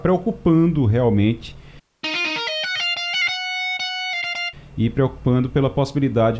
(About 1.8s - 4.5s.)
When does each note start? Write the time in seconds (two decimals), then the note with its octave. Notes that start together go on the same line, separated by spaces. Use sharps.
2.04 D#4
2.14 F4
2.24 D#4
2.36 A#4
2.47 D#5
2.63 F#5
2.75 D#5
2.80 F5
2.97 F5
3.13 F#5
3.21 F5
3.28 F#5
3.80 F#5
4.13 F5
4.24 F5
4.35 F5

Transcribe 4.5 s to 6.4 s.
e preocupando pela possibilidade